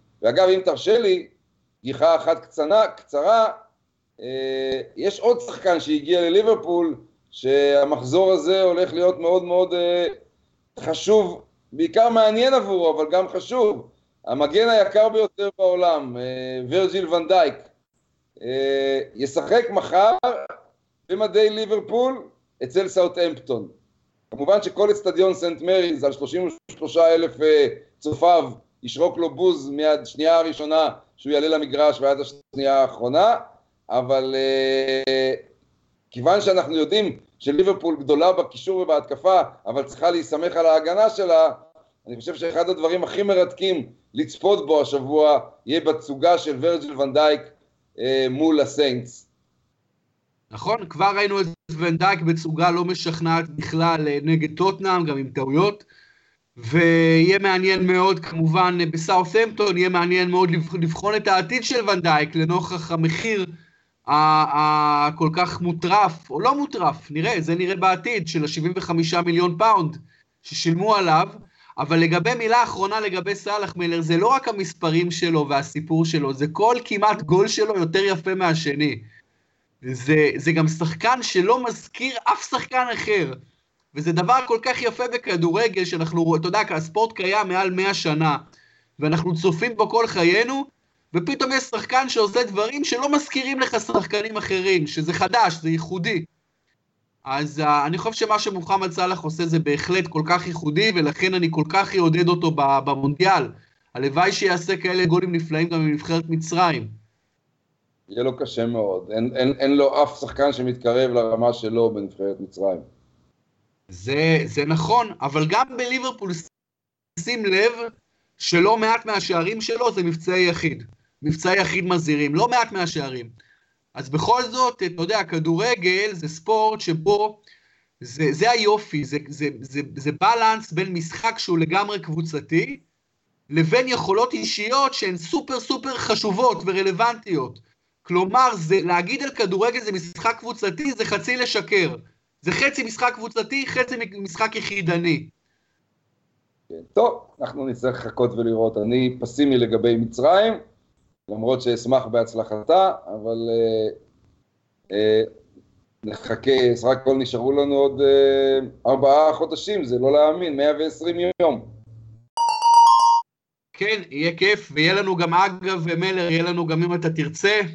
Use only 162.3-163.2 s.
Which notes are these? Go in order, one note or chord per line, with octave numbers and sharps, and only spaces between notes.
A#5
A5
A#5
A#5
C6
A#5